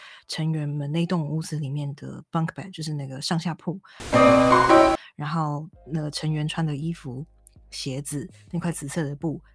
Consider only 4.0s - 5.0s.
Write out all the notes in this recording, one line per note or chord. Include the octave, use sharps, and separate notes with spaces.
B2 C4 D5 D#6
F#4 C6
E4 C#5 D#5 G5